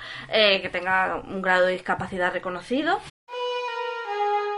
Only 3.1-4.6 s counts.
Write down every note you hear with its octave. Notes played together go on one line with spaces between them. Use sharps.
B4
A#4
G#4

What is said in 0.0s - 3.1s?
Eh, que tenga un grado de discapacidad reconocido.